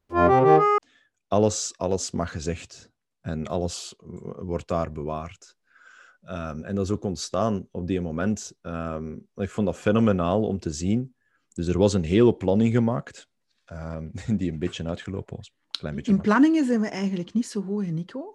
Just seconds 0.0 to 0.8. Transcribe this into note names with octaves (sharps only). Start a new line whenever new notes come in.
F2 F4
C3 G4
D#3 G4
G#4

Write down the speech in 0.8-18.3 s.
alles, alles mag gezegd en alles wordt daar bewaard. Ehm, en dat is ook ontstaan op die moment. Ehm, ik vond dat fenomenaal om te zien. Dus er was een hele planning gemaakt, ehm, die een beetje uitgelopen was. Klein beetje. In planningen zijn we eigenlijk niet zo goed, Nico?